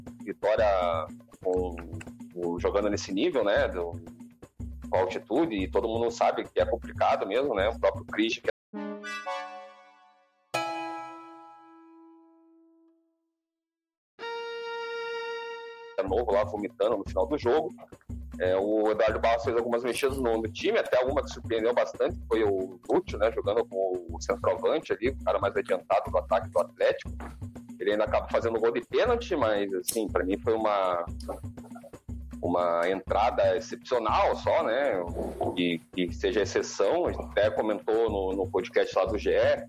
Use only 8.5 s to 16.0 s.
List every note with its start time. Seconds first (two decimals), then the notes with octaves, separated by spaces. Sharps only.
8.73 G#3 D4
9.02 D6 F#6 G#6 B6 E7
9.26 C#5 F#5 A5 B5 C#6 D6
10.54 E4 G#5
14.19 A#4 A#5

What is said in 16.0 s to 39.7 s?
é novo lá, vomitando no final do jogo, É, o Eduardo Barros fez algumas mexidas no, no, time, até alguma que surpreendeu bastante, foi o Lúcio, né, jogando com o centroavante ali, o cara mais adiantado do ataque do Atlético. Ele ainda acaba fazendo gol de pênalti, mas assim, para mim foi uma uma entrada excepcional só, né? Que, que seja exceção. A gente até comentou no, no podcast lá do GE,